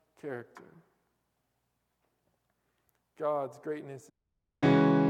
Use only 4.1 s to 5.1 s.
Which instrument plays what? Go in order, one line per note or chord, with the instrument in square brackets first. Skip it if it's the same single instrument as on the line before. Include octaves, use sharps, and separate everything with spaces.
[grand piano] C#3 E3 G#3 C#4 F#4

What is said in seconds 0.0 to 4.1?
character. God's greatness